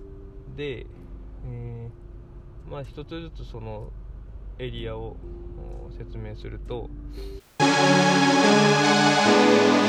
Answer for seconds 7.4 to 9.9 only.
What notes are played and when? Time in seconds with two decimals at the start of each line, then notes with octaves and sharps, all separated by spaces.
7.60 D3 F#3 C#4 G#5
8.42 D3 G#3 D4 G#5
8.84 F#5
9.25 A2 G#3 B3 D4